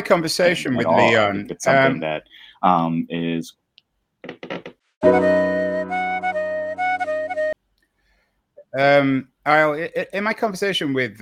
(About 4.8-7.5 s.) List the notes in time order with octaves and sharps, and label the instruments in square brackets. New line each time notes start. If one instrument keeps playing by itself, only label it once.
[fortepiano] F#2 F#3 D#4 B4 [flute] D#5
[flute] F#5
D#5
F#5
F#5
D#5
F#5
F#5
D#5
F#5
D#5